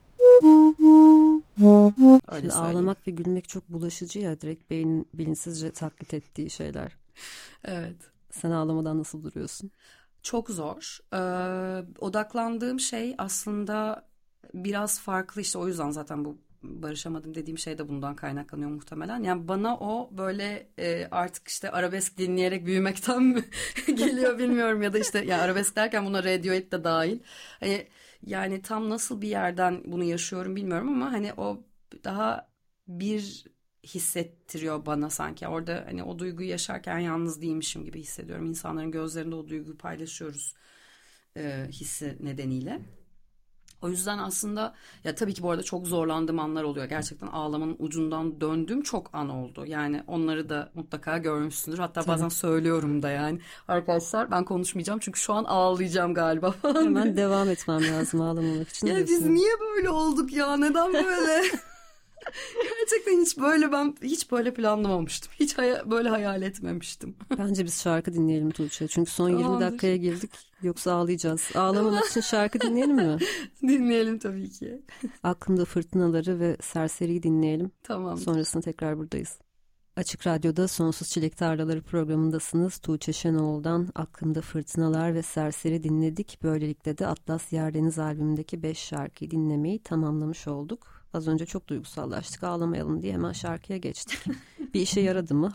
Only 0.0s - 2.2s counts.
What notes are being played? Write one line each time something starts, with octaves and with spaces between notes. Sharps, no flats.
B4
D#4
D#4
G#3
C4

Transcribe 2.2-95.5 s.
Öyle Şimdi ağlamak ve gülmek çok bulaşıcı ya direkt beynin bilinçsizce taklit ettiği şeyler. evet. Sen ağlamadan nasıl duruyorsun? Çok zor. Ee, odaklandığım şey aslında biraz farklı işte o yüzden zaten bu barışamadım dediğim şey de bundan kaynaklanıyor muhtemelen. Yani bana o böyle e, artık işte arabesk dinleyerek büyümekten mi geliyor bilmiyorum ya da işte ya arabesk derken buna Radiohead de dahil. Hani yani tam nasıl bir yerden bunu yaşıyorum bilmiyorum ama hani o daha bir hissettiriyor bana sanki. Orada hani o duyguyu yaşarken yalnız değilmişim gibi hissediyorum. İnsanların gözlerinde o duyguyu paylaşıyoruz e, hissi nedeniyle. O yüzden aslında ya tabii ki bu arada çok zorlandığım anlar oluyor. Gerçekten ağlamanın ucundan döndüğüm çok an oldu. Yani onları da mutlaka görmüşsündür. Hatta tabii. bazen söylüyorum da yani. Arkadaşlar ben konuşmayacağım çünkü şu an ağlayacağım galiba falan. Hemen devam etmem lazım ağlamamak için. ya biz niye böyle olduk ya? Neden böyle? Gerçekten hiç böyle ben hiç böyle planlamamıştım. Hiç hay- böyle hayal etmemiştim. Bence biz şarkı dinleyelim Tuğçe. Çünkü son Tamamdır. 20 dakikaya girdik. Yoksa ağlayacağız. Ağlamamak için şarkı dinleyelim mi? dinleyelim tabii ki. Aklımda fırtınaları ve serseriyi dinleyelim. Tamam. Sonrasında tekrar buradayız. Açık Radyo'da Sonsuz Çilek Tarlaları programındasınız. Tuğçe Şenoğlu'dan Aklımda Fırtınalar ve Serseri dinledik. Böylelikle de Atlas Yerdeniz albümündeki 5 şarkıyı dinlemeyi tamamlamış olduk. Az önce çok duygusallaştık ağlamayalım diye hemen şarkıya geçtik. bir işe yaradı mı?